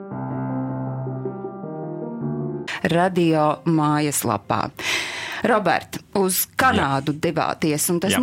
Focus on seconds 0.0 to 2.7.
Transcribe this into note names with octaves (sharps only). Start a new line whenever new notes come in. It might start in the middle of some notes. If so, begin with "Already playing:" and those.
Already playing: G3
C2
C2
C4
C2
C3
G3
G3
G3
D#3
F3
A#3
D2
F3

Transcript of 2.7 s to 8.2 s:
radio mājaslapā. Robert, uz Kanādu Jā. devāties, un tas Jā.